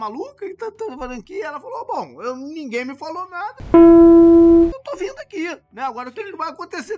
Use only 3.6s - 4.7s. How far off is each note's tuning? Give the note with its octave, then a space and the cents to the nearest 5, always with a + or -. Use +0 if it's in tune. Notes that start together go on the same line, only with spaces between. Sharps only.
E4 +30